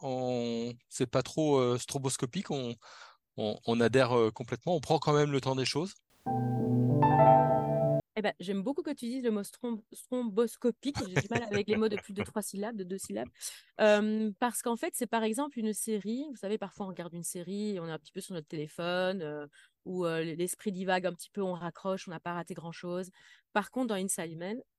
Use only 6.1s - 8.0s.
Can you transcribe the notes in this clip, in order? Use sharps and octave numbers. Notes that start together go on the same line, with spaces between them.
B2 A3 G5
B2 A3
D3 B3
A5
G5
D3 B3 E5
G5
D3 A3 E5
D3 A3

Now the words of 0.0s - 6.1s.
On, c'est pas trop euh, stroboscopique, on, on on adhère euh, complètement, on prend quand même le temps des choses.